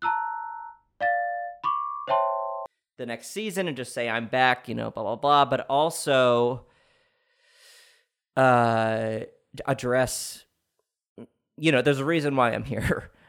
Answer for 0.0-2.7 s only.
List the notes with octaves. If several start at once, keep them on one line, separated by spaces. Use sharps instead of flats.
A5 A#5 E6 F#6
D5 F5 A6
B5 C#6 D6
C5 C#5 E5 G5 A5 C6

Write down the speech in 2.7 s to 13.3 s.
the next season and just say I'm back, you know, blah blah blah. But also, uh, address you know, there's a reason why I'm here,